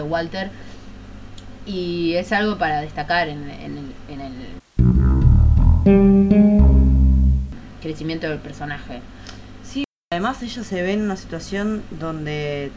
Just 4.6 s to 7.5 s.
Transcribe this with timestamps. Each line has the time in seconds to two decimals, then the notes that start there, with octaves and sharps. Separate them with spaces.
4.79 B1
4.95 C2
5.21 D1
5.57 E1
5.86 G3
6.31 G#3
6.59 C2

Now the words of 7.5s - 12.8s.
crecimiento del personaje. Sí, además ella se ve en una situación donde